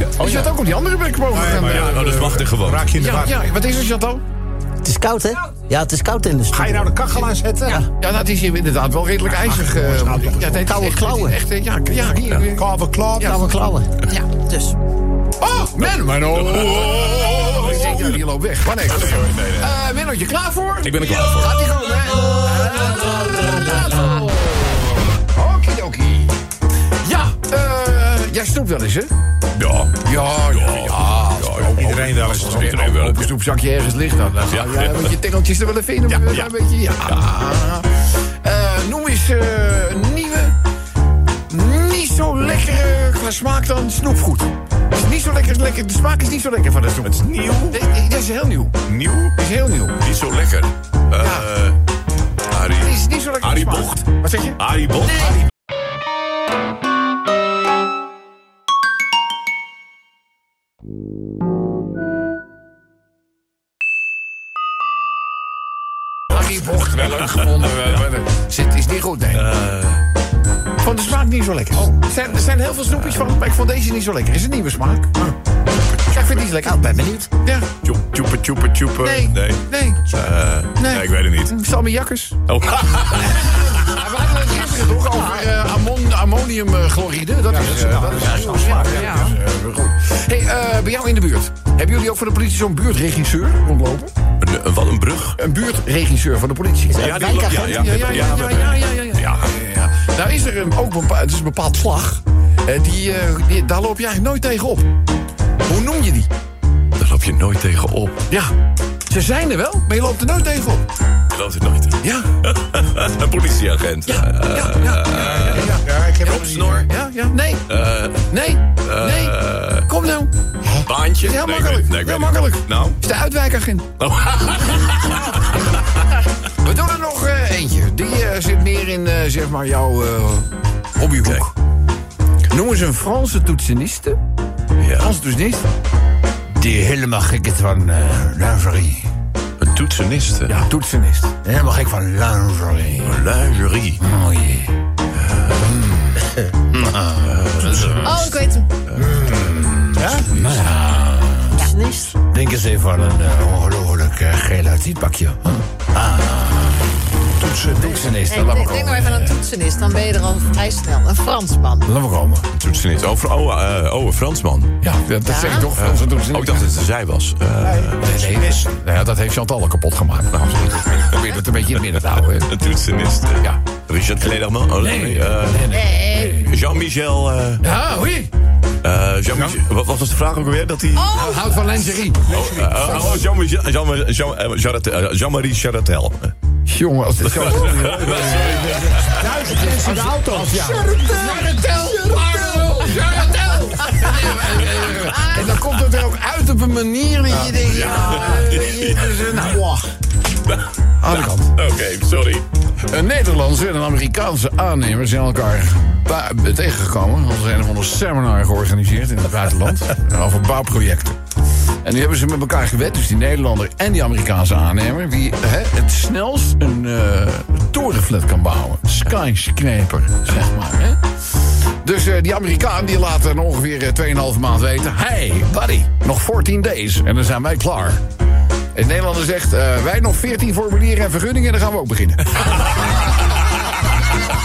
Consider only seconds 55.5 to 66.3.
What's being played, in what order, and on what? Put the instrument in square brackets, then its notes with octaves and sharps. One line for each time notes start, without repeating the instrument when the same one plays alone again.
[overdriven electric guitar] C#2 C#5 [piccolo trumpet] D5
[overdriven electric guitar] D#5 A#5
[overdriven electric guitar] C#2 A2 [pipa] A3 B3
[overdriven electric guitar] C4 [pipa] F#4 [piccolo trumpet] D5
[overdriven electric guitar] G3 [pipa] D#5 [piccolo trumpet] E6
[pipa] C#4 G4
[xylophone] C#6
G6
C#7
A#5
G7
C#7
[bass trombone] G#1
[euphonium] A#2 [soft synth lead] F3 [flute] F#4
[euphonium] E4 [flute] F#6
[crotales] E7
D#6
D6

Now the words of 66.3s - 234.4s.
Harry Bocht, wel leuk gevonden. wel. Zit, is niet goed, nee. Eh, Van de smaak niet zo lekker. Er zijn, er zijn heel veel snoepjes van, maar ik vond deze niet zo lekker. Is een nieuwe smaak. Ja, ik vind die lekker. Nou, ben benieuwd. Ja. tjoep, tjoepen, tjoepen, tjoepen. Nee. Nee. Nee. Eh, Nee. nee, ik weet het niet. Sammy Jakkers. Oh. over eh, ammon, ammoniumchloride? Dat, is, uh, dat is afspraak. Eh, bij jou in de buurt. Hebben jullie ook voor de politie zo'n buurtregisseur rondlopen? Een, wat, een brug? Een buurtregisseur van de politie. Ja, ja, ja, ja, ja, ja, ja, is er een, ook een, het is een bepaald slag. Eh, die, die, daar loop je eigenlijk nooit tegen op. Hoe noem je die? Daar loop je nooit tegen op. Ja ze zijn er wel, maar je loopt er nooit tegen op. Je loopt er nooit. Ja, Een politieagent. ja, ja, ja, ja, ja, ja. Ja, ik heb Op snor. Ja, ja, nee, Eh, nee, nee. Kom nou. baantje. Heel makkelijk, heel het makkelijk. niet. Nou. is de uitwijkagent. Oh. We doen er nog eh, eentje. Die eh, zit meer in, eh, zeg maar, jouw eh, hobbyhoek. Noem eens een Franse toetseniste. Ja. Franse toetsenist. Die helemaal gek is van eh, lingerie. Een toetsenist. hè? Ja, toetsenist. Helemaal gek van lingerie. Lingerie. Oh jee. Oh, ik weet hem. Toetsenist. Denk eens even aan een uh, ongelooflijk uh. Toetsenist. Nee, Laat maar denk, denk maar komen. even aan een toetsenist. Dan ben je er al vrij snel. Een Fransman. Laat maar komen. Een toetsenist. Oh, oh, eh, oh, een Fransman. Ja, dat, dat Ja? zeg ik toch, Franse toetsenist. Oh, ik dacht dat het zij was. Eh, Nee, nee, dat, nou ja, dat heeft Chantal al kapot gemaakt. Nou, ik probeer het een beetje in het midden te houden. hè. Een toetsenist. Ja. Richard Klederman. Oh, nee. eh, Nee. Jean-Michel. eh, Ja, oei. eh, Jean-Michel. Wat wat was de vraag ook alweer? Dat hij. Oh. Houd van lingerie. Oh, eh, oh, Jean- eh, eh, Jean-Marie Charatel. Jongen, als dit zo... duizend mensen in de auto. Ja. Charatel! Charatel! En dan komt het er ook uit op een manier dat je denkt... Ja, nou, wow. Aan de kant. Oké, sorry. Een Nederlandse en een Amerikaanse aannemer zijn elkaar tegengekomen. Er is een of ander seminar georganiseerd in het buitenland over bouwprojecten. En nu hebben ze met elkaar gewet, dus die Nederlander en die Amerikaanse aannemer... wie hè, het snelst een eh, torenflat kan bouwen. Skyscraper, zeg maar. Hè? Dus eh, die Amerikaan die laat er ongeveer eh, 2,5 maand weten... Hey, buddy, nog 14 days en dan zijn wij klaar. En de Nederlander zegt, eh, wij nog 14 formulieren en vergunningen... en dan gaan we ook beginnen.